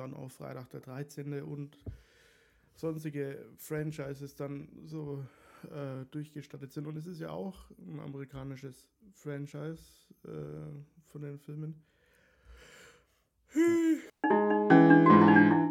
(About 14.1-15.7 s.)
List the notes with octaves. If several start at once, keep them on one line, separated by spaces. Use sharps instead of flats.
D#4
G#3 E4
D#4
E3 C#4
D4
F#4
G#2 F4
E4
D#4
D4
E4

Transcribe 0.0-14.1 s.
dann auch Freitag der 13. und sonstige Franchises dann so äh, durchgestattet sind. Und es ist ja auch ein amerikanisches Franchise äh, von den Filmen.